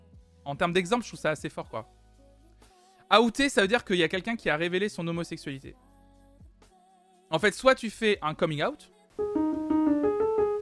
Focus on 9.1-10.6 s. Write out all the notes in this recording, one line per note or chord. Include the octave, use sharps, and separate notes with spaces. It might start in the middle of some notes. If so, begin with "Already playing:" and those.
G#4
D#4
D#4
D#4
D4
G#4
A4
G#4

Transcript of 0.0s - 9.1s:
En termes d'exemple, je trouve ça assez fort, quoi. Outé, ça veut dire qu'il y a quelqu'un qui a révélé son homosexualité. En fait, soit tu fais un coming out,